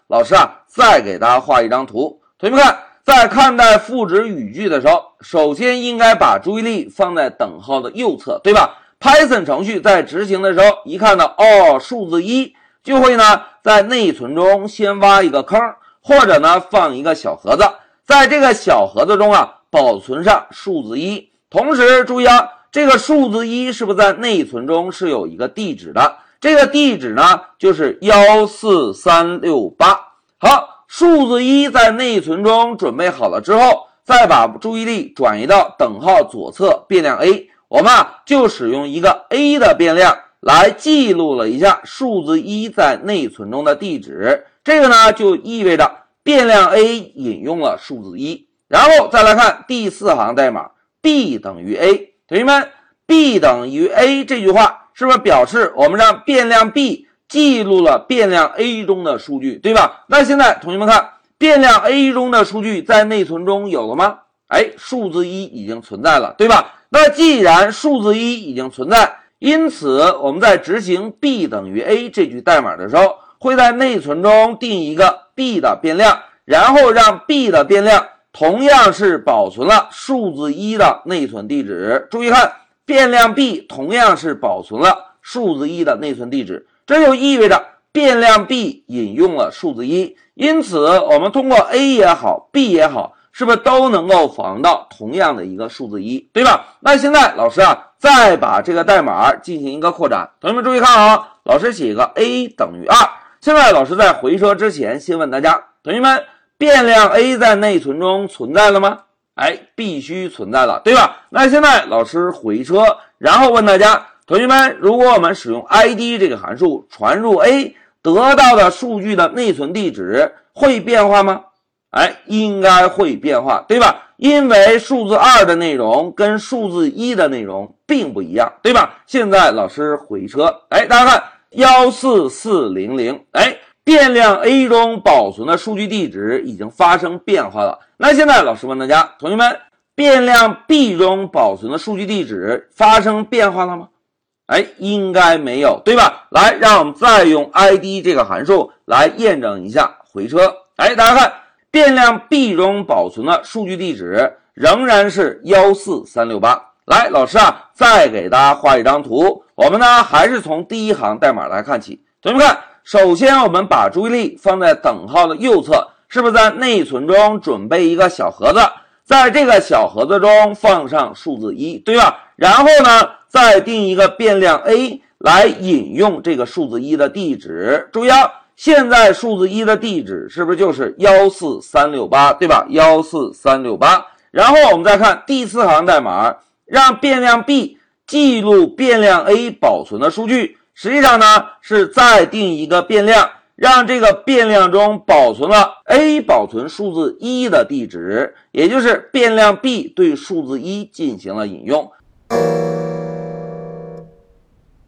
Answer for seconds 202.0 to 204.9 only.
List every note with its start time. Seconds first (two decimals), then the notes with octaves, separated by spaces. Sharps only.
202.31 E3 F#3 G3 A#3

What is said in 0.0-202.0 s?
老师啊，再给大家画一张图。同学们看，在看待赋值语句的时候，首先应该把注意力放在等号的右侧，对吧？Python 程序在执行的时候，一看到哦，数字一就会呢在内存中先挖一个坑，或者呢放一个小盒子，在这个小盒子中啊保存上数字一。同时注意啊，这个数字一是不是在内存中是有一个地址的？这个地址呢就是幺四三六八。好，数字一在内存中准备好了之后，再把注意力转移到等号左侧变量 a，我们啊就使用一个 a 的变量。来记录了一下数字一在内存中的地址，这个呢就意味着变量 a 引用了数字一，然后再来看第四行代码 b 等于 a，同学们，b 等于 a 这句话是不是表示我们让变量 b 记录了变量 a 中的数据，对吧？那现在同学们看，变量 a 中的数据在内存中有了吗？哎，数字一已经存在了，对吧？那既然数字一已经存在，因此，我们在执行 b 等于 a 这句代码的时候，会在内存中定一个 b 的变量，然后让 b 的变量同样是保存了数字一的内存地址。注意看，变量 b 同样是保存了数字一的内存地址，这就意味着变量 b 引用了数字一。因此，我们通过 a 也好，b 也好。是不是都能够访问到同样的一个数字一，对吧？那现在老师啊，再把这个代码进行一个扩展。同学们注意看啊，老师写一个 a 等于二。现在老师在回车之前，先问大家，同学们，变量 a 在内存中存在了吗？哎，必须存在了，对吧？那现在老师回车，然后问大家，同学们，如果我们使用 id 这个函数传入 a 得到的数据的内存地址会变化吗？哎，应该会变化，对吧？因为数字二的内容跟数字一的内容并不一样，对吧？现在老师回车，哎，大家看 幺四四零零，哎，变量 a 中保存的数据地址已经发生变化了。那现在老师问大家，同学们，变量 b 中保存的数据地址发生变化了吗？哎，应该没有，对吧？来，让我们再用 id 这个函数来验证一下。回车，哎，大家看。变量 b 中保存的数据地址仍然是幺四三六八。来，老师啊，再给大家画一张图。我们呢，还是从第一行代码来看起。同学们看，首先我们把注意力放在等号的右侧，是不是在内存中准备一个小盒子，在这个小盒子中放上数字一，对吧？然后呢，再定一个变量 a 来引用这个数字一的地址。注意啊。现在数字一的地址是不是就是幺四三六八，对吧？幺四三六八。然后我们再看第四行代码，让变量 b 记录变量 a 保存的数据。实际上呢，是再定一个变量，让这个变量中保存了 a 保存数字一的地址，也就是变量 b 对数字一进行了引用。